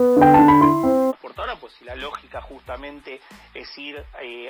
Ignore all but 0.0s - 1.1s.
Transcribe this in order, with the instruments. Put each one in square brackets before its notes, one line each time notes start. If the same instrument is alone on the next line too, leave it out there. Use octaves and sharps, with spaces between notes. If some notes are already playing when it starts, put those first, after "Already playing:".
Already playing: [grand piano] B3
D3 G5
D3 A5
B5
E4 C6
C4